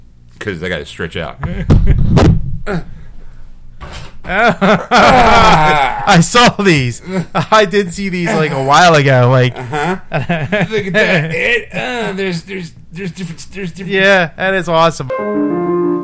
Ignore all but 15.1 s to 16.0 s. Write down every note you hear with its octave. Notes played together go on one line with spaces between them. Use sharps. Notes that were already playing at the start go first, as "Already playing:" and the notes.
Already playing: C5
G#3
D3
F3
F3
D3